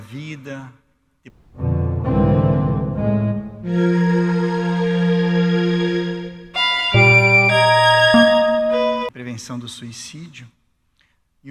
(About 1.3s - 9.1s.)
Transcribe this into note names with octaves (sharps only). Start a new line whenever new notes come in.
F2 B2 D3
C2 G#2 D3 E3 A#3 C4
A2 G#3
F3 A#4 G#6
F5 B5
A#2 G3 D7
D#5 A#5 G#6
A#3
B4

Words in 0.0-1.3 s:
vida, de